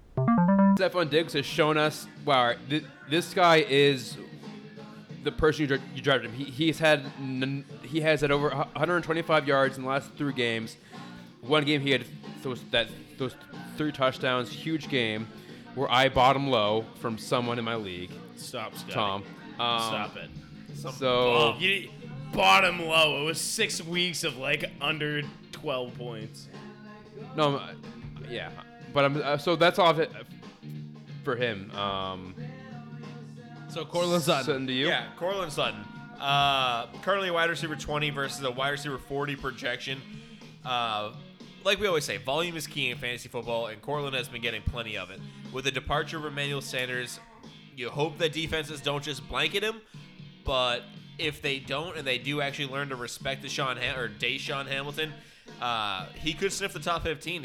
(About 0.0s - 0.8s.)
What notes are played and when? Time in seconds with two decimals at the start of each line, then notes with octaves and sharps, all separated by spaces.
0.17 C3
0.28 A#3
0.38 F3
0.48 G3
0.59 G3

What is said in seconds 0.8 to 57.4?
Stefon Diggs has shown us, wow, th- this guy is the person you, dri- you drafted him. He, he's had n- he has had over 125 yards in the last three games. One game he had those that those three touchdowns, huge game, where I bought him low from someone in my league, Stop, Scotty. Tom. Um, Stop it. So Oh, you bottom low. It was six weeks of like under 12 points. no, I'm- yeah, but I'm uh, so that's all of it for him. Um, So Courtland Sutton. Sutton to you. Yeah, Courtland Sutton. Uh, currently a wide receiver 20 versus a wide receiver 40 projection. Uh, like we always say, volume is key in fantasy football, and Courtland has been getting plenty of it. With the departure of Emmanuel Sanders, you hope that defenses don't just blanket him, but if they don't and they do actually learn to respect DaeSean Ham- or DaeSean Hamilton, uh, he could sniff the top 15